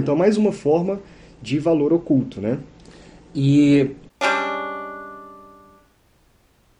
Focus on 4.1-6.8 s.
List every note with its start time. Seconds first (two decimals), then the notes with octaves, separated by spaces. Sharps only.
4.21 G3 G#3 C#4 D4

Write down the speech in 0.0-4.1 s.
Então, mais uma forma de valor oculto, né? E